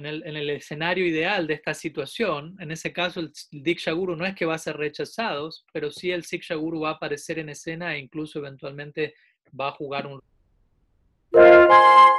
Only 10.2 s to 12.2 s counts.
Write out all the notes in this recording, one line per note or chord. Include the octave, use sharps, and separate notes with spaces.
F4 A#4 C5 D#5
C5 G#5 C6 G#6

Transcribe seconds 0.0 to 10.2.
el, en el escenario ideal de esta situación, en ese caso el Diksha Guru no es que va a ser rechazado, pero sí el Siksha Guru va a aparecer en escena e incluso eventualmente va a jugar un